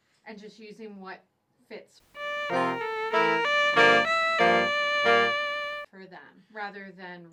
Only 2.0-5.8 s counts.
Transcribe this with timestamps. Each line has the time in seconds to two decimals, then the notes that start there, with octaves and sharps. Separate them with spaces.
2.17 D5
2.49 C3 F3 C4 F4 A#4
2.81 A4
3.13 E3 A3 E4 A#4
3.45 D5
3.76 G2 D3 F3 A#3 D5
4.07 E5
4.39 G2 F3 A#3 D5
5.03 A#2 G3 A#3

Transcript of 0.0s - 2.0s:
and just using what fits